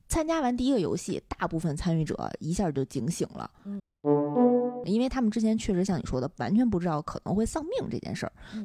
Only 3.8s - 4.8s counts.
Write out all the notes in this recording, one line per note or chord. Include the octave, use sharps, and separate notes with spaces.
D3
B3